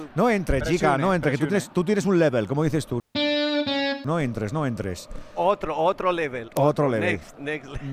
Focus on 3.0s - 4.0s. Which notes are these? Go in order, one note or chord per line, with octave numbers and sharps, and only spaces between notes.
D4
C#4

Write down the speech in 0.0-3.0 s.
No entres, chica, no entres, que tú tienes, tú tienes un level, como dices tú,